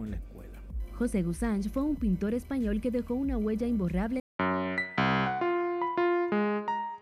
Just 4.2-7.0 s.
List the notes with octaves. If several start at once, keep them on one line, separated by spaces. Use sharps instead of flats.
F#2
B6
C2
F#5
F4
B5
F4
G#3
A#5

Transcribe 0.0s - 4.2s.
en la escuela. José Gusanch fue un pintor español que dejó una huella imborrable